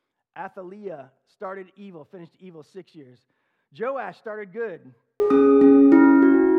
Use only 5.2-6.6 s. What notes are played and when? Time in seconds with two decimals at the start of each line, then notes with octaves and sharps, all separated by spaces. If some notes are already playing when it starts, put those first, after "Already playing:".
Already playing: G#4
5.30 C#4 D#6
5.61 C#4
5.92 E4
6.22 F#4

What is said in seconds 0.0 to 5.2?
Athaliah started evil, finished evil, six years. Joash started good,